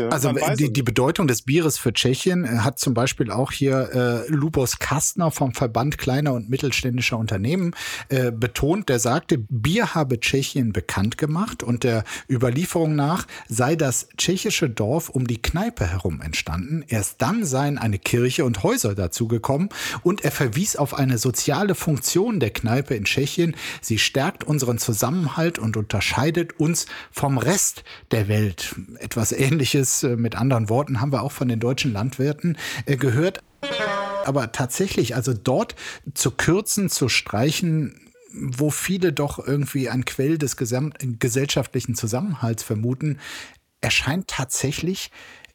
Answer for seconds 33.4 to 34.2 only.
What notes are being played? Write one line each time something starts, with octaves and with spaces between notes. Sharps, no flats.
C#4
A#3
G#3
G3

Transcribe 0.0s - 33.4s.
Also die, die Bedeutung des Bieres für Tschechien äh, hat zum Beispiel auch hier äh, Lubos Kastner vom Verband kleiner und mittelständischer Unternehmen äh, betont. Der sagte, Bier habe Tschechien bekannt gemacht und der Überlieferung nach sei das tschechische Dorf um die Kneipe herum entstanden. Erst dann seien eine Kirche und Häuser dazugekommen und er verwies auf eine soziale Funktion der Kneipe in Tschechien. Sie stärkt unseren Zusammenhalt und unterscheidet uns vom Rest der Welt. Etwas Ähnliches äh, mit anderen Worten haben wir auch von den deutschen Landwirten äh, gehört,